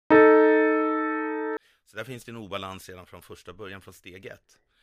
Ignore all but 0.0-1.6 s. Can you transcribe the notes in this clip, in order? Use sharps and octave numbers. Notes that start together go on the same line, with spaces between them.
D#4 A4